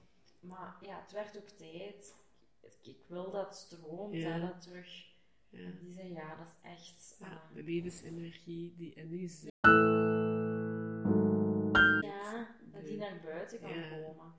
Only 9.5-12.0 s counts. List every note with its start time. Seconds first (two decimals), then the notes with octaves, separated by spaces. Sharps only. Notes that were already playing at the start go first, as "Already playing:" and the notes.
9.64 A2 E3 A3 E6 F#6
11.05 G#2 D#3 F#3 A3
11.75 F6 G6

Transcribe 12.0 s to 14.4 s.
ja, dat de- die naar buiten kan komen.